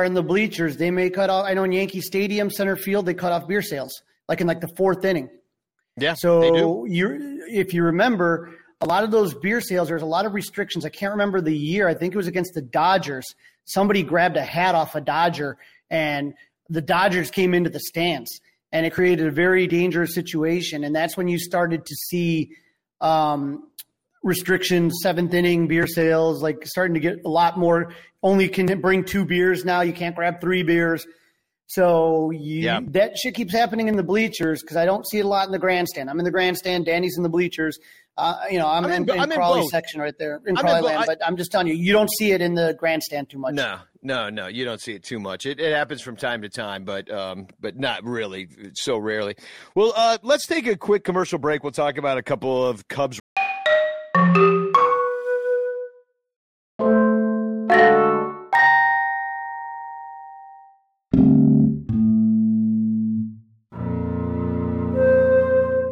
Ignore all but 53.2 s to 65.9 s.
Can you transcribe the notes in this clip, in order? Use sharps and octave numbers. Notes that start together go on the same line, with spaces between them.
G5
D#5
F3
G4
B4 C#6
A3 A4 C5
D3 G#3 F#4 A4 F5 A6 A#6
G5 A#5 A#6
D2 G3 C4
A2
F2 A#2
C5